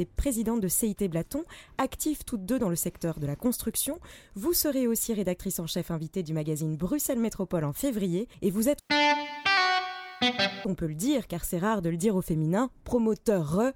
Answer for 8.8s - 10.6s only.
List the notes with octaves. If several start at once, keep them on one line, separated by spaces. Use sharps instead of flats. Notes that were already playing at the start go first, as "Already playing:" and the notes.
D4
G4
F#4
B3
G3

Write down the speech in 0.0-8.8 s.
et présidente de CIT Blaton, active toutes deux dans le secteur de la construction. Vous serez aussi rédactrice en chef invitée du magazine Bruxelles Métropole en février et vous êtes,